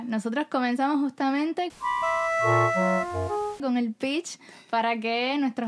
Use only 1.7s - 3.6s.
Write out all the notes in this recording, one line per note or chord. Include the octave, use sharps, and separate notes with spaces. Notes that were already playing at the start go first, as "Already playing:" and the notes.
B5 C6 D6
E5
A#2 A4 A#4 C#6
F#3 F4
F#2
G#4